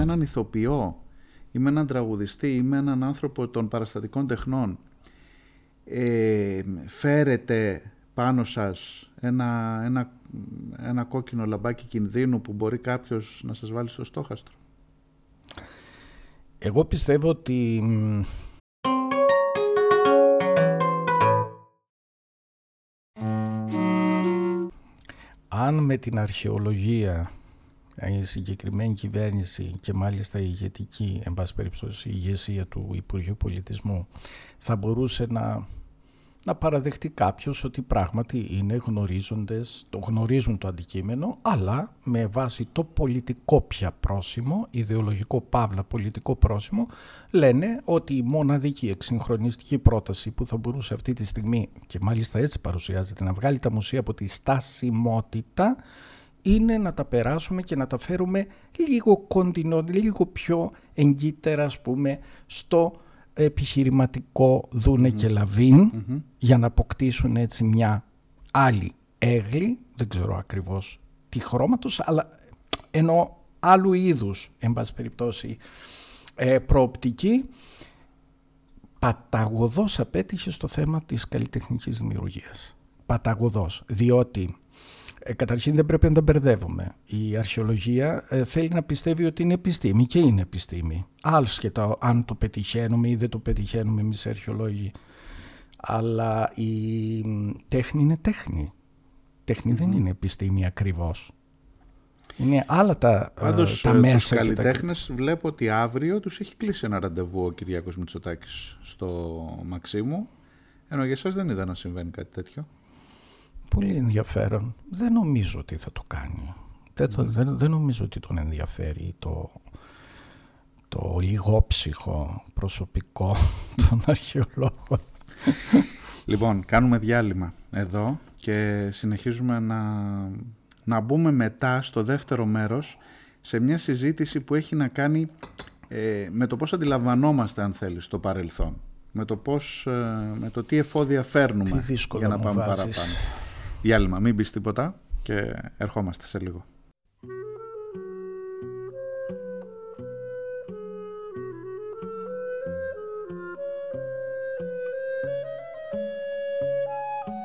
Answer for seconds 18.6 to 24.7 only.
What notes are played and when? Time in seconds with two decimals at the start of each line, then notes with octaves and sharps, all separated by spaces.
18.84 C4
19.11 C#5
19.29 A#5
19.55 G#4
19.76 F#4
19.91 F#4
20.05 C#4
20.40 F#3
20.56 E3
20.80 C5
21.07 B4
21.21 A2
23.18 A2
23.71 F#3 D#4
24.23 F4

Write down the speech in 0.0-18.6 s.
έναν ηθοποιό ή με έναν τραγουδιστή ή με έναν άνθρωπο των παραστατικών τεχνών ε, φέρετε πάνω σας ένα, ένα, ένα κόκκινο λαμπάκι κινδύνου που μπορεί κάποιος να σας βάλει στο στόχαστρο; Εγώ πιστεύω ότι